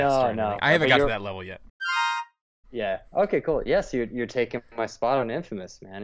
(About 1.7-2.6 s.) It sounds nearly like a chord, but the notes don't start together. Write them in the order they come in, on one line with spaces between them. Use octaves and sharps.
G6 F6 C6 D#6 A#5